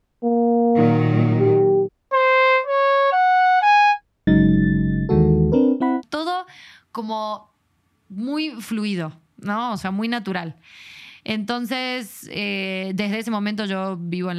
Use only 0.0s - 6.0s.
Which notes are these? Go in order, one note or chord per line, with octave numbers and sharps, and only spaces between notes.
A#3
A#2 D#3 F#3
G4
C5
C#5
F#5
G#5
G1 C#3 F#3 G#3 D#4 A6
D#2 D#3 E3 G#3 F#4 A4
C4 D4 A#4 B4
C4 E4 F#5 B5